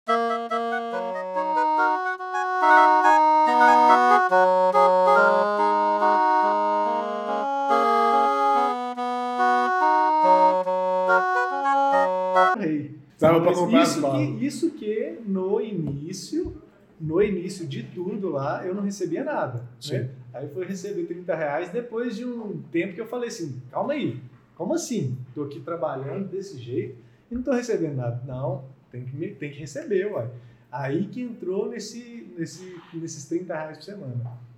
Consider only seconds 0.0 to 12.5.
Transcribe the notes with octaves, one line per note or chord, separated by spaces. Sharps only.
A#3 E5
E5
A#3 E5
F#5
F#3 B4
D#5
D#4 C#5
B4
F#4 A#4
F#5
F#4
G#5
D#4 E5
F#5
E5
D#4 G#5
B3 A#5
F#5
G#5
F#4 E5
G#4
F#3 F#4
F#3 G#4
G#4
G#3 A#4
D#4 G#4
D#4 F#4
G#3
A#3
C#4
A#3 G#4
C#4
B3
B3
F#4
D#4
F#3
F#3
F#4 A#4
B4
C#4
C#5
F#3 D#5
F#4 E5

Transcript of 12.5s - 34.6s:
o rei. Dava pra Mas comprar isso que, isso que no início, no início de tudo lá, eu não recebia nada. Sim. Né? Aí foi receber 30 reais depois de um tempo que eu falei assim, calma aí, como assim? Tô aqui trabalhando desse jeito e não tô recebendo nada. Não, tem que, tem que receber, uai. Aí que entrou nesse, nesse, nesses 30 reais por semana.